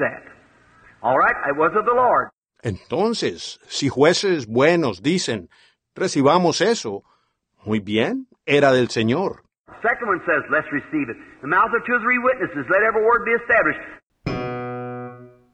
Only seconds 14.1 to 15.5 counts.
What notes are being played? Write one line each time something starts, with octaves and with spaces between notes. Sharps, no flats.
B2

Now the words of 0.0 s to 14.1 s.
that. All right, it was of the Lord. Entonces, si jueces buenos dicen, recibamos eso, muy bien, era del Señor. Second one says, let's receive it. The mouth of two or three witnesses, let every word be established.